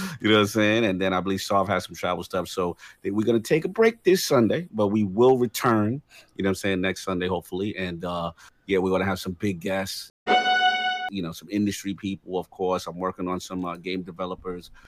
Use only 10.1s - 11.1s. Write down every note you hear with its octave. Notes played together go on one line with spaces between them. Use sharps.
F#5